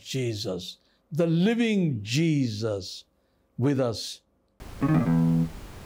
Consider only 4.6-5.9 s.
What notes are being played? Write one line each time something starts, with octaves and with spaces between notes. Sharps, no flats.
C#3
D#3
E2
A#2
E2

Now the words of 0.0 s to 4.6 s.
Jesus, the living Jesus with us,